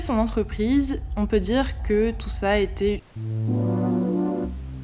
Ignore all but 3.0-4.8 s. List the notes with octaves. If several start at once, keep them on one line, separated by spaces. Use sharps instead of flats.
A2
F#3 B3 D4 F4
A2
F#3 B3 D4 F4
C2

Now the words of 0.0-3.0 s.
de son entreprise, on peut dire que tout ça a été